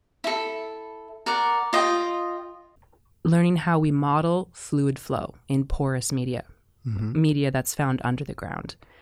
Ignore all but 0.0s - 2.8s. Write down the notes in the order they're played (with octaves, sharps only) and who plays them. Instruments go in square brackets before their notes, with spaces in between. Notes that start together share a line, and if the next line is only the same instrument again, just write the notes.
[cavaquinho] E4 A4
A#4 D5 F#5
F4 D#5 G5